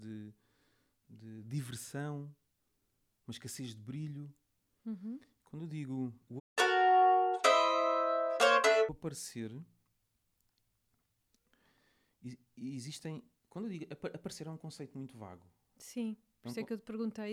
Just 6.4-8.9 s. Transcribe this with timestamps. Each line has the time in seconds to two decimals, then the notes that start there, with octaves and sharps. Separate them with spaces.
6.58 F#4 A#4 A5
7.44 E4 C5 D#5 E5
8.40 A#3 C5 C#5
8.64 A3 D4 E5